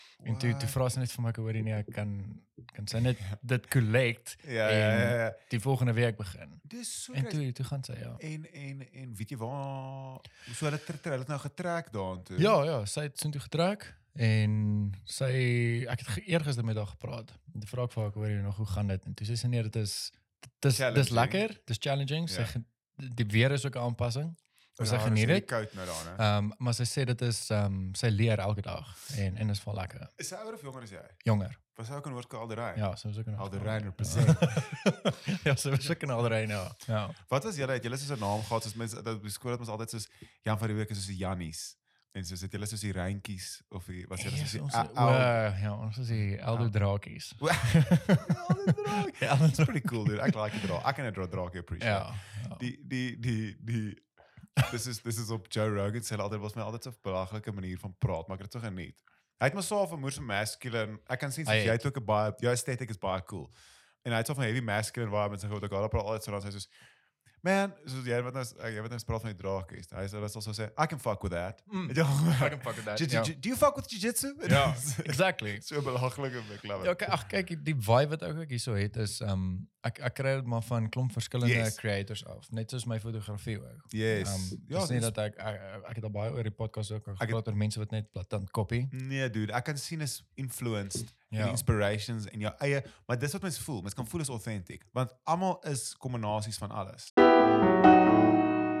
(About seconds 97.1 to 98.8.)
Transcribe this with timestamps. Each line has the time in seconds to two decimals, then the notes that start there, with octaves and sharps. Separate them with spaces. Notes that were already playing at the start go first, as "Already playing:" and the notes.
97.17 B3 E4 G4
97.39 A2
97.62 F#3
97.84 F#3 D#4 F#4
98.07 A2